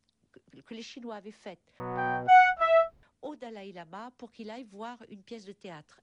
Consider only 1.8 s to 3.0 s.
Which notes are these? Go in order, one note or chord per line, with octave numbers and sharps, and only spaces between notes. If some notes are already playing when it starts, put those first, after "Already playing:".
Already playing: B2 F#3 B3
G5
F#5
E5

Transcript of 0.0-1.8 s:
que les Chinois avaient faite